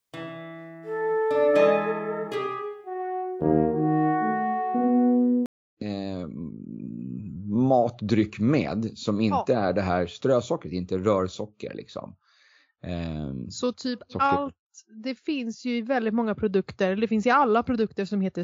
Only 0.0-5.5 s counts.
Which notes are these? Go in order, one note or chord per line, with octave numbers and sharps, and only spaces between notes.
E3
A4
D4
E3 G#3 D#5
G4 G#4
F#4
D#2 A#3
D#3 F#4
A3
B3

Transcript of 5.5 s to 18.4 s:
eh, matdryck med som inte ja. är det här strösockret, inte rörsocker liksom. Eh, Så typ socker. allt, det finns ju i väldigt många produkter, eller det finns i alla produkter som heter